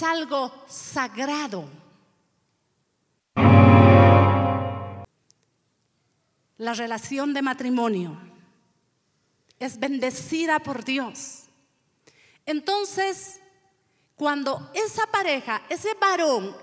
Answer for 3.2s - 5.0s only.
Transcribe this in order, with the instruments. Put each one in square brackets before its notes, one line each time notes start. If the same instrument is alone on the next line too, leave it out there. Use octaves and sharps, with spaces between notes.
[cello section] G2 A#2 C#3 C4